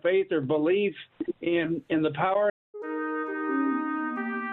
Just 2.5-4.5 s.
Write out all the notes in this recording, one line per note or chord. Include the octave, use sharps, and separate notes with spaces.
G#4
D#4 A#4
D#4 G4
C#4
B3
B3
A#3 G4